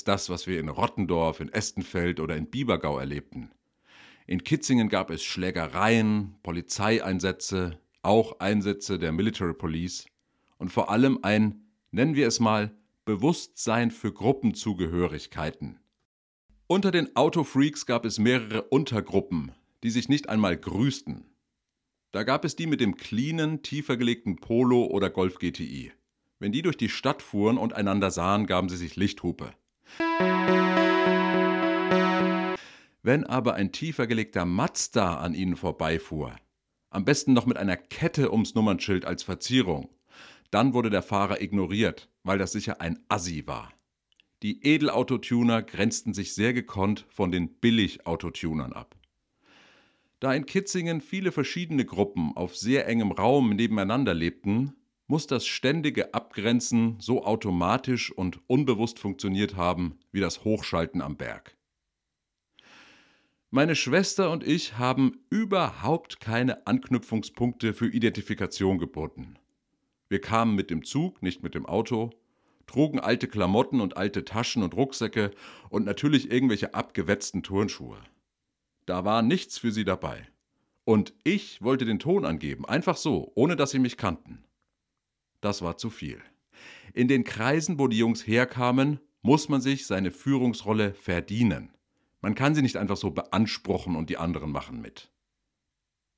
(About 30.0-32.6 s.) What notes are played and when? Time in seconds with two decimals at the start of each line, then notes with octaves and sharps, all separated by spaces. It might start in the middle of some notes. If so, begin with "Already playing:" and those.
Already playing: E4
30.20 F#3
30.48 F#3
30.77 E4
31.06 F#3
31.34 F#3
31.62 E4
31.91 F#3
32.20 F#3